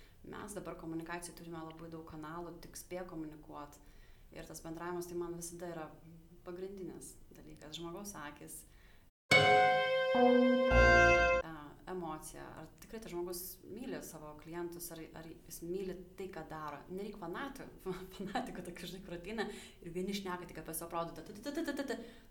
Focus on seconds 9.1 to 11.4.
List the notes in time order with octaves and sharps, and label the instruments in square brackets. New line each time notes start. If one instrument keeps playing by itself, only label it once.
[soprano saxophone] C5 [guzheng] F#5
[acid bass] B3
[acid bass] A#1 [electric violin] C5 [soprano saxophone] F5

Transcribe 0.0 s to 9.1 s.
mes dabar komunikacijai turime labai daug kanalų, tik spėję komunikuoti. Ir tas bendravimas tai man visada yra pagrindinis dalykas. Žmogaus akis,